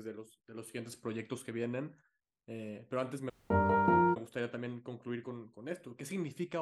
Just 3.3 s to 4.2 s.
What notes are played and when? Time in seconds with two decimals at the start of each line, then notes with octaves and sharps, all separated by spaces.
3.50 G2 A#4
3.69 A#4
3.88 F3 A#4